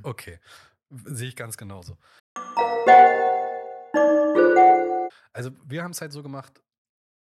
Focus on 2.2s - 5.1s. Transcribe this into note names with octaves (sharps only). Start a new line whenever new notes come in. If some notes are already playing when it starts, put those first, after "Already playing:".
D6
A#4 F5 A#5
G4 A#4 C5 D#5 F#5 G5
D#4 D5 D6
F4 G#4 A4 C5
F#5